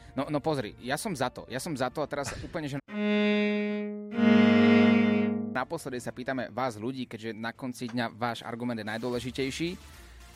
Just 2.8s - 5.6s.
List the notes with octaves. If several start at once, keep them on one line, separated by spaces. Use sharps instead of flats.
G#3
G#2 G#3 A#3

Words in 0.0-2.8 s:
No, no pozri, ja som za to, ja som za to a teraz úplne, že